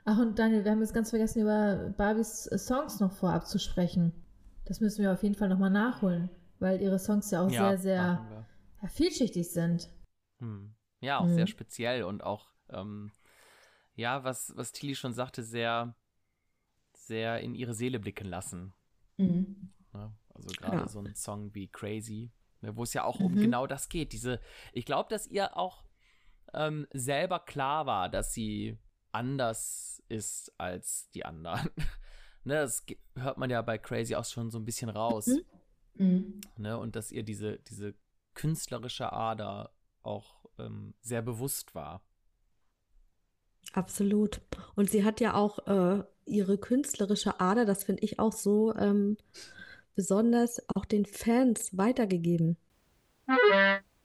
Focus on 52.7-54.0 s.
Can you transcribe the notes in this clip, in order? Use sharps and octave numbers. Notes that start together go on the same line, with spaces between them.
C4
B4
G#4
G3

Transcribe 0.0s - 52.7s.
Ach, und Daniel, wir haben jetzt ganz vergessen, über Barbies äh, Songs noch vorab zu sprechen. Das müssen wir auf jeden Fall nochmal nachholen, weil ihre Songs ja auch ja, sehr, sehr ja, vielschichtig sind. Hm. Ja, auch mhm. sehr speziell und auch, ähm, ja, was, was Tilly schon sagte, sehr, sehr in ihre Seele blicken lassen. Mhm. Ja, also gerade ja. so ein Song wie Crazy, ne, wo es ja auch mhm. um genau das geht. Diese, ich glaube, dass ihr auch ähm, selber klar war, dass sie anders ist als die anderen. ne, das hört man ja bei Crazy auch schon so ein bisschen raus. Mhm. mhm. Ne, und dass ihr diese, diese künstlerische Ader auch ähm, sehr bewusst war. Absolut. Und sie hat ja auch äh, ihre künstlerische Ader, das finde ich auch so ähm, besonders, auch den Fans weitergegeben.